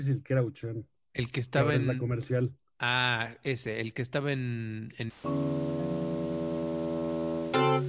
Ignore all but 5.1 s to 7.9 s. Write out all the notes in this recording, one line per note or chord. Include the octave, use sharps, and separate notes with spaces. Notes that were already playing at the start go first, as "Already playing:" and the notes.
E2 D3 C#4
F3
C#3 C4 F#4 A4 F6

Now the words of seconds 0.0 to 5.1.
es el que era Auchan. El que estaba ahora es la en. comercial. Ah, ese, el que estaba en, en